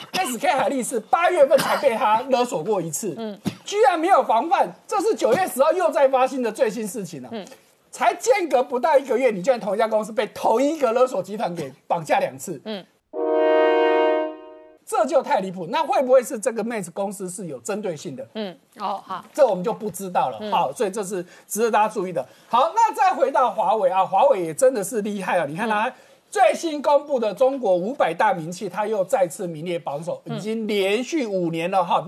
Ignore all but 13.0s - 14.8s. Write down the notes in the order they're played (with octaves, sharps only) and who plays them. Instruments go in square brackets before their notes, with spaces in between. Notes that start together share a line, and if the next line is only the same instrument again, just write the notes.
[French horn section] D#4 F4 F#4 A#4 D#5